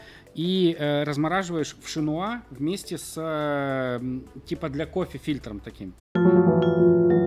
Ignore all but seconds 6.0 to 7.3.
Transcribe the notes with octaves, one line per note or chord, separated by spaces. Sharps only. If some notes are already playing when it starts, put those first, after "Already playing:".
F3 F4
F#3
F3
E3
F4
F3
E3 F#3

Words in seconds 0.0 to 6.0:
и э, размораживаешь в шинуа вместе с э, типа для кофе фильтром таким.